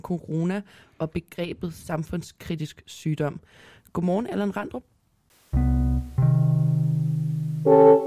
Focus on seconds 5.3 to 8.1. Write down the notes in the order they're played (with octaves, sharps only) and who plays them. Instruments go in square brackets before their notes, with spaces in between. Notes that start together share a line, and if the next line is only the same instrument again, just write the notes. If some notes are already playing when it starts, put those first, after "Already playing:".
[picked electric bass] C2 B3
C3 D#3
[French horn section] C#4 G4 A4